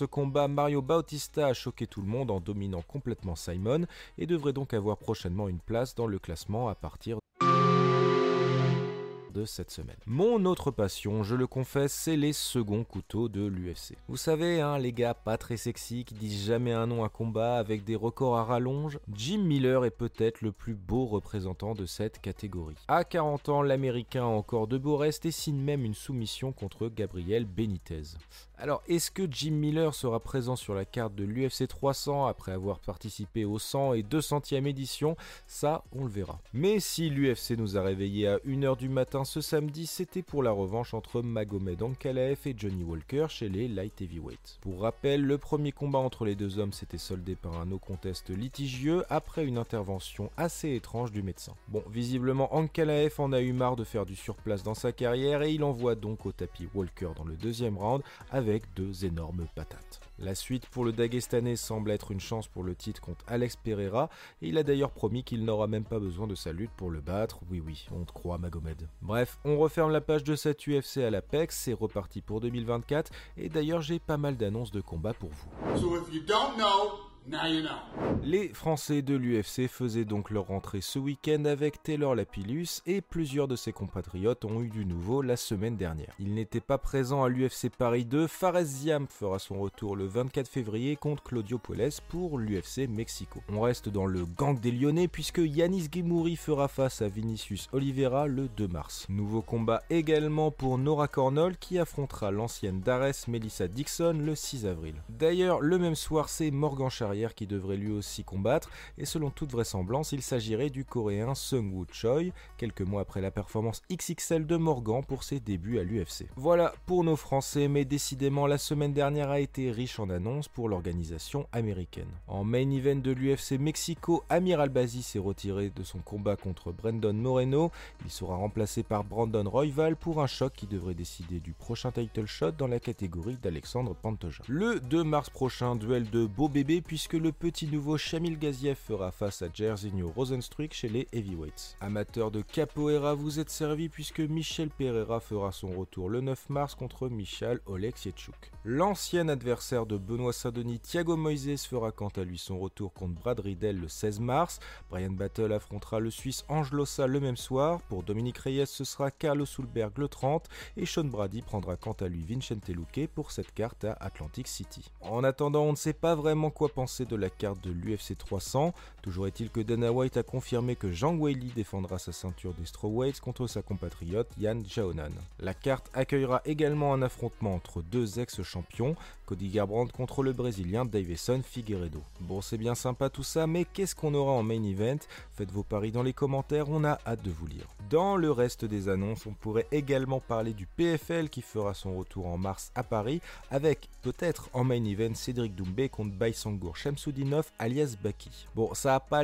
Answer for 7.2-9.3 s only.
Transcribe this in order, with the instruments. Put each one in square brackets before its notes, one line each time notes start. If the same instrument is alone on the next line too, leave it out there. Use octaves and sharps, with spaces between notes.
[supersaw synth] C3 F3 [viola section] F#4 G#4 B5 [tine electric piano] D6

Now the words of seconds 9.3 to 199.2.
de cette semaine. Mon autre passion, je le confesse, c'est les seconds couteaux de l'UFC. Vous savez, hein, les gars pas très sexy qui disent jamais un nom à combat avec des records à rallonge, Jim Miller est peut-être le plus beau représentant de cette catégorie. À 40 ans, l'américain a encore de et signe même une soumission contre Gabriel Benitez. Alors, est-ce que Jim Miller sera présent sur la carte de l'UFC 300 après avoir participé au 100 et 200e édition? Ça, on le verra. Mais si l'UFC nous a réveillés à 1h du matin ce samedi, c'était pour la revanche entre Magomed Ankalaev et Johnny Walker chez les light heavyweights. Pour rappel, le premier combat entre les deux hommes s'était soldé par un no contest litigieux après une intervention assez étrange du médecin. Bon, visiblement Ankalaev en a eu marre de faire du surplace dans sa carrière et il envoie donc au tapis Walker dans le deuxième round avec deux énormes patates. La suite pour le Dagestanais semble être une chance pour le titre contre Alex Pereira, et il a d'ailleurs promis qu'il n'aura même pas besoin de sa lutte pour le battre. Oui, oui, on te croit, Magomed. Bref, on referme la page de cette UFC à l'Apex, c'est reparti pour 2024, et d'ailleurs j'ai pas mal d'annonces de combat pour vous. Les Français de l'UFC faisaient donc leur rentrée ce week-end avec Taylor Lapillus et plusieurs de ses compatriotes ont eu du nouveau la semaine dernière. Il n'était pas présent à l'UFC Paris 2, Fares Ziam fera son retour le 24 février contre Claudio Puelles pour l'UFC Mexico. On reste dans le gang des Lyonnais puisque Yanis Gemouri fera face à Vinicius Oliveira le 2 mars. Nouveau combat également pour Nora Cornol qui affrontera l'ancienne Dares Melissa Dixon le 6 avril. D'ailleurs, le même soir, c'est Morgan Charrier qui devrait lui aussi combattre, et selon toute vraisemblance, il s'agirait du coréen Sung Woo Choi, quelques mois après la performance XXL de Morgan pour ses débuts à l'UFC. Voilà pour nos Français, mais décidément la semaine dernière a été riche en annonces pour l'organisation américaine. En main event de l'UFC Mexico, Amir Albazi s'est retiré de son combat contre Brandon Moreno. Il sera remplacé par Brandon Royval pour un choc qui devrait décider du prochain title shot dans la catégorie d'Alexandre Pantoja. Le 2 mars prochain, duel de beau bébé puisque le petit nouveau Shamil Gaziev fera face à Jairzinho Rosenstruik chez les heavyweights. Amateur de capoeira, vous êtes servi puisque Michel Pereira fera son retour le 9 mars contre Michal Oleksiechuk. L'ancien adversaire de Benoît Saint-Denis, Thiago Moises, fera quant à lui son retour contre Brad Riddell le 16 mars. Brian Battle affrontera le Suisse Angelosa le même soir. Pour Dominique Reyes, ce sera Carlos Sulberg le 30 et Sean Brady prendra quant à lui Vincente Luque pour cette carte à Atlantic City. En attendant, on ne sait pas vraiment quoi penser de la carte de l'UFC 300. Toujours est-il que Dana White a confirmé que Jean Weili défendra sa ceinture des strawweights contre sa compatriote Yann Jaonan. La carte accueillera également un affrontement entre deux ex-champions, Cody Garbrandt contre le Brésilien Davison Figueiredo. Bon, c'est bien sympa tout ça, mais qu'est-ce qu'on aura en main event? Faites vos paris dans les commentaires, on a hâte de vous lire. Dans le reste des annonces, on pourrait également parler du PFL qui fera son retour en mars à Paris, avec peut-être en main event Cédric Doumbé contre Baïsangour Shamsoudinov alias Baki. Bon, ça a pas